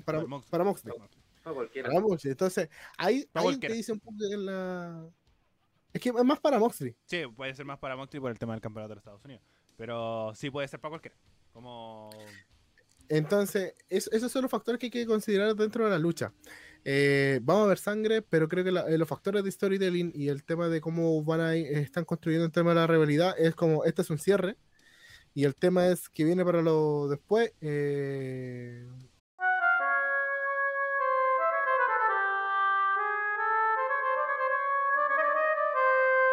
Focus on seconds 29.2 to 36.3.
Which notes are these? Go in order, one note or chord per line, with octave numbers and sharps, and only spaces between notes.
F#5
F5
C#5
C5
E5
C#5
C5
B4
A4
A4
G4
G#4
A4
C5
C#5
C5
D5
C#5
C5
C#5
C#5
D5
C#5
D#5
D5
D#5
D5
C5